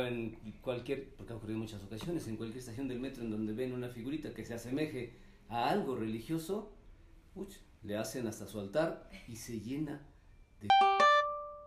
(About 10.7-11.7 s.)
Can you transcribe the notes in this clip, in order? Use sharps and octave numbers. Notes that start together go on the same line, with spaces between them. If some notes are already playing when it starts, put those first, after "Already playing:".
Already playing: G5
G4
D5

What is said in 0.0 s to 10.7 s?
en cualquier, porque ha ocurrido en muchas ocasiones, en cualquier estación del metro en donde ven una figurita que se asemeje a algo religioso, le hacen hasta su altar y se llena de